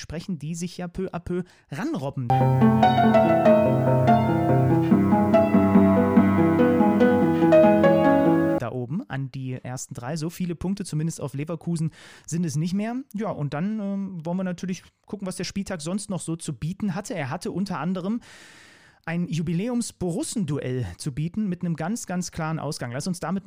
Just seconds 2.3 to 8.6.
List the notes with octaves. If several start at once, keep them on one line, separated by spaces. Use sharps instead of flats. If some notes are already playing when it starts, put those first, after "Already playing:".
Already playing: C3 G5
C3
A3
C3 F#5
F5
A3
E5
E3 E5
A3 D#5
C3
C3
A3 F5
E3
C3
E3
G2
G#3
G#3 E5
G2
G2
B3
G2
E3
B3
G#3
B3
E3
E3
D#5
G#3
E3 C#5
C#4
E3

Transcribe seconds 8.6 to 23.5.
da oben an die ersten drei. So viele Punkte zumindest auf Leverkusen sind es nicht mehr. Ja, und dann ähm, wollen wir natürlich gucken, was der Spieltag sonst noch so zu bieten hatte. Er hatte unter anderem ein Jubiläums-Borussen-Duell zu bieten mit einem ganz, ganz klaren Ausgang. Lass uns damit